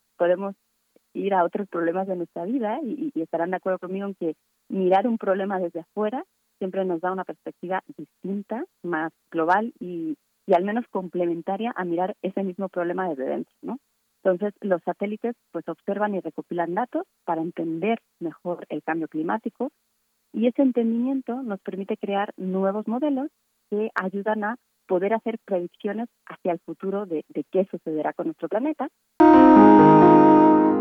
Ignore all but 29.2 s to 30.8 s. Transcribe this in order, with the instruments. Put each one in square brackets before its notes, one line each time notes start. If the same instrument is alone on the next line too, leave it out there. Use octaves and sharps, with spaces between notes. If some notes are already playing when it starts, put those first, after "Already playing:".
Already playing: [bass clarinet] D#4 [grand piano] F4
[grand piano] C4
G#3
D#3
F4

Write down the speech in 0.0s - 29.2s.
podemos ir a otros problemas de nuestra vida y, estarán de acuerdo conmigo en que mirar un problema desde afuera siempre nos da una perspectiva distinta, más global y, y al menos complementaria a mirar ese mismo problema desde dentro, ¿no? Entonces, los satélites pues observan y recopilan datos para entender mejor el cambio climático y ese entendimiento nos permite crear nuevos modelos que ayudan a poder hacer predicciones hacia el futuro de, de qué sucederá con nuestro planeta